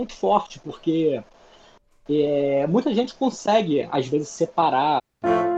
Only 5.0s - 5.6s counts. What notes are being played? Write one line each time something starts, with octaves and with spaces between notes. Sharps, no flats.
A2 F3 A3 F4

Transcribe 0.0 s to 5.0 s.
muito forte, porque é, muita gente consegue, às vezes, separar,